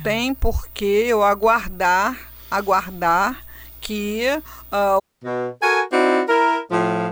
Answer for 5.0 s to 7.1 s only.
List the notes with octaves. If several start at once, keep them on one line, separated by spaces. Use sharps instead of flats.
B2
F#4 A4 A#4 G#5
C4 D#4 E4 F#4 D5
E4 A#4
A2 F3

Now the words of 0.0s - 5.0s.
tem por que eu aguardar, aguardar que uh,